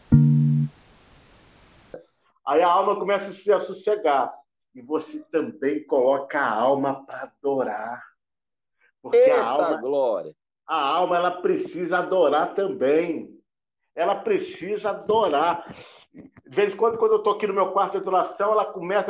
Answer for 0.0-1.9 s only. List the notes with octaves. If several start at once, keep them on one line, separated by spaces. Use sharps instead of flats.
D3 A#3 D4